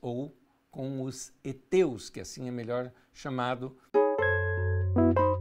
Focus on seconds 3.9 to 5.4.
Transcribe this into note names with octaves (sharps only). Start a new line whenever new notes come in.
D#4 G#4 C#5 B5
F#2 A4 C5 G#6
F#2
B3 E4 F#4
D#4 C5 B5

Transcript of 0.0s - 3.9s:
ou com os heteus, que assim é melhor chamado